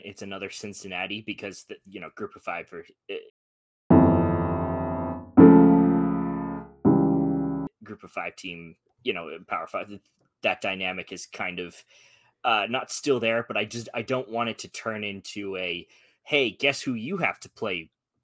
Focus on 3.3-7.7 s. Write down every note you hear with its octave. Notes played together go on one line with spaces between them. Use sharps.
G1 F2 E3
C#2 C#3 F3 A3
C#2 C#3 E3 G3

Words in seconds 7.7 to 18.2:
group of five team. You know, power five. That dynamic is kind of uh, not still there, but I just I don't want it to turn into a hey, guess who you have to play